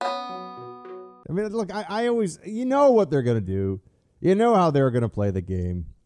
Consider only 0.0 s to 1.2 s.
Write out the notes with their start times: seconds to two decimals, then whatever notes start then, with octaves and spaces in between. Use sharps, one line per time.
0.01 B3 C#4
0.29 F#3
0.57 B2
0.85 F#3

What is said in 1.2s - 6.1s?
I mean, look, I, I always, you know what they're going to do. You know how they're going to play the game.